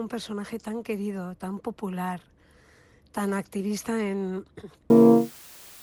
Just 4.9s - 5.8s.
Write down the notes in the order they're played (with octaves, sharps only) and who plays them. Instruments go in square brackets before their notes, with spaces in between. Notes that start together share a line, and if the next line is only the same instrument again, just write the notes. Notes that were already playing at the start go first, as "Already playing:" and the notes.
Already playing: [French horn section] C#3 E3 A#3 E4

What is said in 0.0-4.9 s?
un personaje tan querido, tan popular, tan activista en,